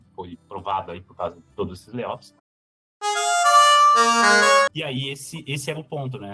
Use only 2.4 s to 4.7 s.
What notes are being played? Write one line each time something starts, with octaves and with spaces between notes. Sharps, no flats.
G#4
F5
D5
A#3
G#3
C#5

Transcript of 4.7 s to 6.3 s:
E aí esse esse esse era o ponto, né?